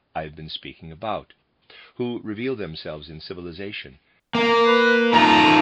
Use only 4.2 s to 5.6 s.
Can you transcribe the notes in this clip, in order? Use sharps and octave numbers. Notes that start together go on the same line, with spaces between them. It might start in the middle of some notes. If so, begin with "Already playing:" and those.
A#3
B4
D#4 F4 A4 A#5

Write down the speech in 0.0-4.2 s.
I have been speaking about, who reveal themselves in civilization,